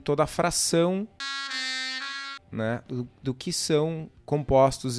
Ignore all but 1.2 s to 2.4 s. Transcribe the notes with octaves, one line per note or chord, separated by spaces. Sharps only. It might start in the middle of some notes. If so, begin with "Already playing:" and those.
Already playing: C#4
C4
C#4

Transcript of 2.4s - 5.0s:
né, do, do que são compostos